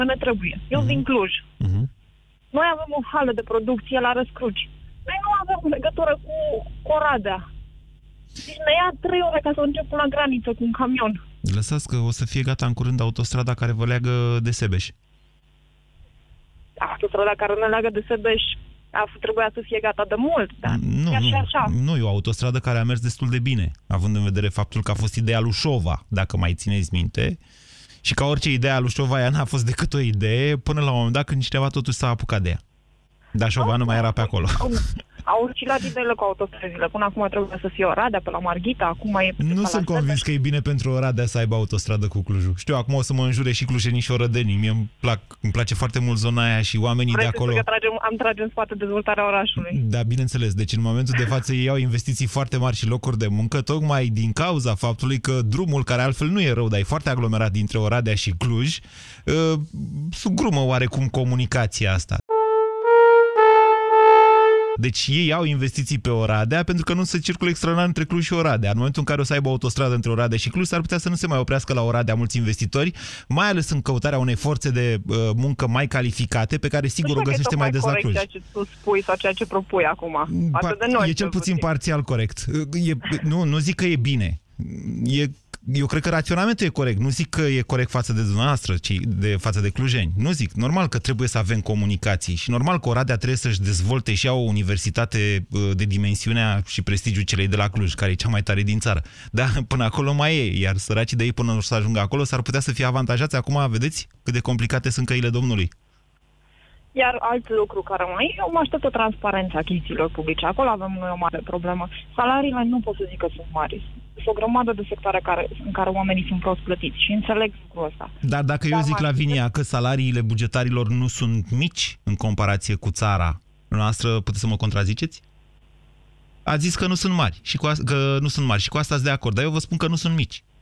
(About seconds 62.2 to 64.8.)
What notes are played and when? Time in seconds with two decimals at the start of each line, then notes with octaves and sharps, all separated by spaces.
62.30 A4
62.84 A#4
63.37 A4
63.90 A4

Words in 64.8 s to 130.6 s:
Deci ei au investiții pe Oradea pentru că nu se circulă extraordinar între Cluj și Oradea. În momentul în care o să aibă o autostradă între Oradea și Cluj, s-ar putea să nu se mai oprească la Oradea mulți investitori, mai ales în căutarea unei forțe de uh, muncă mai calificate, pe care sigur Nu o știu dacă e găsește mai des la tocmai Cluj. corect ceea ce tu spui sau ceea ce propui acum. Față Par- de noi. e cel puțin parțial corect. E, nu, nu zic că e bine. E, eu cred că raționamentul e corect. Nu zic că e corect față de dumneavoastră, ci de față de clujeni. Nu zic. Normal că trebuie să avem comunicații și normal că Oradea trebuie să-și dezvolte și ea o universitate uh, de dimensiunea și prestigiul celei de la Cluj, care e cea mai tare din țară. Dar până acolo mai e, iar săracii de ei până să ajungă acolo s-ar putea să fie avantajați. Acum vedeți cât de complicate sunt căile Domnului. Iar alt lucru care mai e, eu mă aștept o transparență a achizițiilor publice. Acolo avem noi o mare problemă. Salariile nu pot să zic că sunt mari. Sunt o grămadă de sectoare care, în care oamenii sunt prost plătiți și înțeleg lucrul ăsta. Dar dacă eu zic, Lavinia, că salariile bugetarilor nu sunt mici în comparație cu țara noastră, puteți să mă contraziceți? A zis că nu sunt mari și cu, a- că nu sunt mari și cu asta sunt de acord, dar eu vă spun că nu sunt mici.